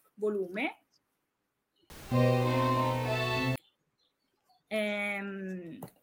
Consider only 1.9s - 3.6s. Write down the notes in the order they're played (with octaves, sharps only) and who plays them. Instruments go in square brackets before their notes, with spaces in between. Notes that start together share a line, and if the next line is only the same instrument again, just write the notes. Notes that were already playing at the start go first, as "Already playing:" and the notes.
[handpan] B2 B3 [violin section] G4 C5 D#5
[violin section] A3 C4 D#4 F#4 C5
A3 D#4 A4
F#4 A4 E5 A5
[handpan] C3 C4